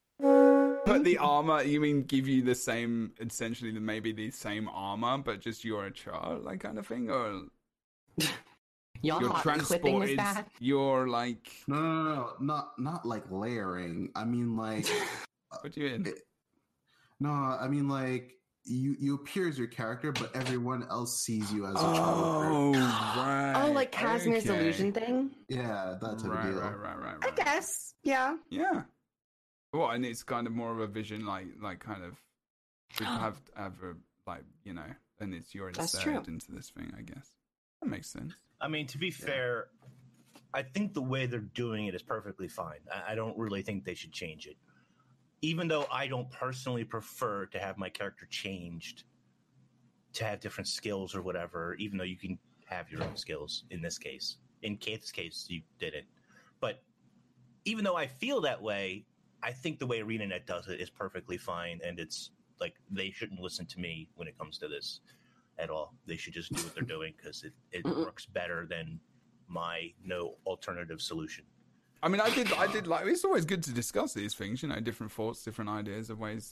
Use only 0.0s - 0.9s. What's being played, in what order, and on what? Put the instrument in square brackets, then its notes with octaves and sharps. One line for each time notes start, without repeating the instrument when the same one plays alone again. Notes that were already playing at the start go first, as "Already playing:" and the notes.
[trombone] C#4 [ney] B4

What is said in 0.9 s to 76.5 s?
put the armor? You mean give you the same, essentially, the maybe the same armor, but just you're a char, like kind of thing, or Y'all you're is transported? bad. You're like, No, no, no, no, not not like layering. I mean, like, what do you mean? it- no, I mean like you you appear as your character, but everyone else sees you as a charr recruit. Oh, right. Oh, like Kasmeer's okay. illusion thing? Yeah, that type Right, of deal. right, right, right, I guess. Yeah. Yeah. Well, and it's kind of more of a vision, like, like kind of to have have a like you know, and it's you're That's inserted into this thing, I guess. That makes sense. I mean, to be fair, I think the way they're doing it is perfectly fine. I, I don't really think they should change it. Even though I don't personally prefer to have my character changed to have different skills or whatever, even though you can have your own skills in this case. In Caithe's case, you didn't. But even though I feel that way, I think the way ArenaNet does it is perfectly fine. And it's like they shouldn't listen to me when it comes to this at all. They should just do what they're doing because it, it works better than my no alternative solution. I mean, I did, I did like. It's always good to discuss these things, you know, different thoughts, different ideas of ways